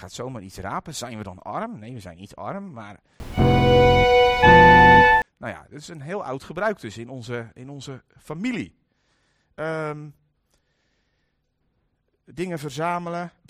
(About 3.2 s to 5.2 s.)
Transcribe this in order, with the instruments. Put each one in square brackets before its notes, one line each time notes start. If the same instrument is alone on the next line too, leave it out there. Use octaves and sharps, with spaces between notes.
[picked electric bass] F1 A2 C3 [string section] B4 F#5
[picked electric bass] E1 B2 F3 [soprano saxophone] A5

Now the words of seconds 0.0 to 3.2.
gaat zomaar iets rapen. Zijn we dan arm? Nee, we zijn niet arm, maar